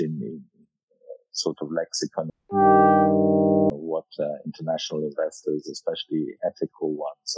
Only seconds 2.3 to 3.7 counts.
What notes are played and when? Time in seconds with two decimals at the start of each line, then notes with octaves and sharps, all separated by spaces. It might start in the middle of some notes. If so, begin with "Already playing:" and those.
2.52 G2 D#3 G4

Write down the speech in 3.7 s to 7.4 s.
of what uh, international investors, especially ethical ones,